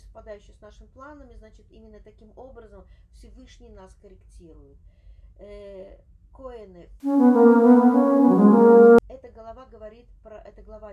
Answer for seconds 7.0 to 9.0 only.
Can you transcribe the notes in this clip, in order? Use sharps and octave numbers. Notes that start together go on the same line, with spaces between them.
C#4
B3
A#3
A#3
B3
B3
C#4
B3
F#3
G#3
A#3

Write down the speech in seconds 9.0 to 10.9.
Эта глава говорит про, эта глава,